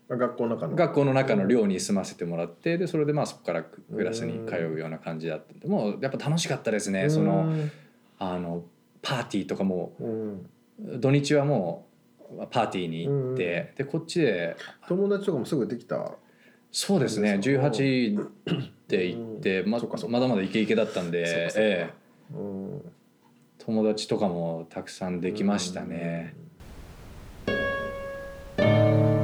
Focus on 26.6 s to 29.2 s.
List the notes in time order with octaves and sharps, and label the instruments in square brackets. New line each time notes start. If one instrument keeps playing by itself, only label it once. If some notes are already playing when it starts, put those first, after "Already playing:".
[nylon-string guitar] C#5
[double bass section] A2 D3 [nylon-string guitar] D#4 D5